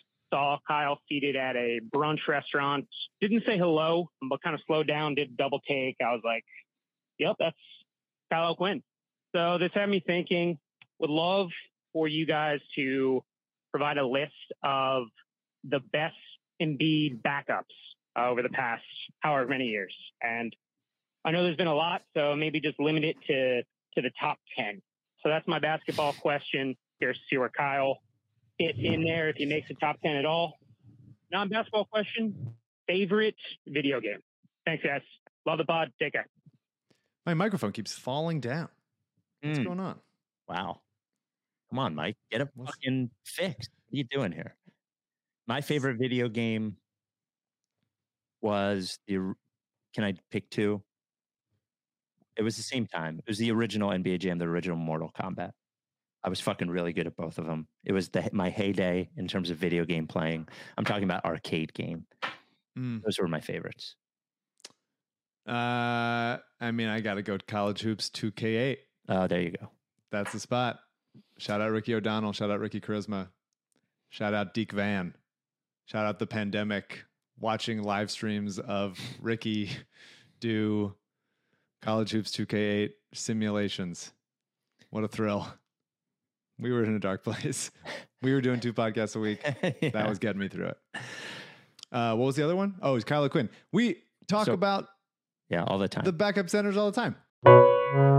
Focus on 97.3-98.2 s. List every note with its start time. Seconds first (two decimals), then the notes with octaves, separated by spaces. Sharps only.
97.45 B2 B4 C#5
97.88 C#3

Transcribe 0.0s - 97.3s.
saw Kyle seated at a brunch restaurant. Didn't say hello, but kind of slowed down, did double take. I was like, yep, that's Kyle O'Quinn. So this had me thinking, would love for you guys to provide a list of the best Embiid backups uh, over the past however many years. And I know there's been a lot, so maybe just limit it to to the top ten. So that's my basketball question. Here's to see where Kyle fits in there if he makes the top ten at all. Non-basketball question: favorite video game. Thanks, guys. Love the pod. Take care. My microphone keeps falling down. What's Mm, going on? wow. Come on, Mike. Get it What's- fucking fixed. What are you doing here? My favorite video game was the. Can I pick two? It was the same time. It was the original NBA Jam, the original Mortal Kombat. I was fucking really good at both of them. It was the my heyday in terms of video game playing. I'm talking about arcade game. Mm. Those were my favorites. Uh, I mean, I got to go to college hoops 2K8. Oh, there you go. That's the spot. Shout out Ricky O'Donnell. Shout out Ricky Charisma. Shout out Deke Van. Shout out the pandemic. Watching live streams of Ricky do college hoops 2K8 simulations. What a thrill. We were in a dark place. We were doing two podcasts a week. That was getting me through it. Uh, what was the other one? Oh, it's Kyle Quinn. We talk So- about yeah, all the time. the backup centers all the time.